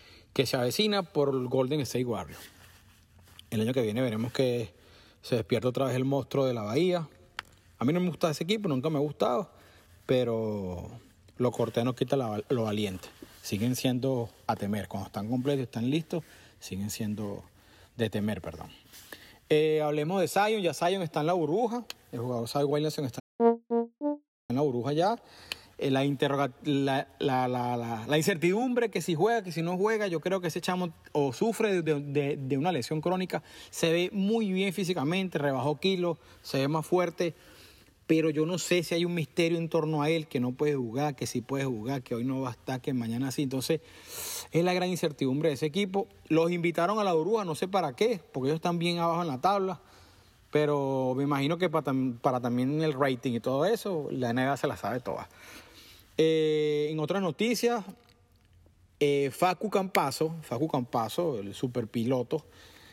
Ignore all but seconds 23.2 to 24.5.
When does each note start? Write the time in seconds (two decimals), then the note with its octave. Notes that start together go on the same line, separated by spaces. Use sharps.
23.40 A#3
23.71 A#3
24.02 D4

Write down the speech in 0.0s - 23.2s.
que se avecina por Golden State Warriors. El año que viene veremos que se despierta otra vez el monstruo de la Bahía. A mí no me gusta ese equipo, nunca me ha gustado, pero lo corté no quita lo valiente. Siguen siendo a temer. Cuando están completos están listos, siguen siendo de temer, perdón. Eh, hablemos de Zion, ya Zion está en la burbuja, el jugador Zion Williamson está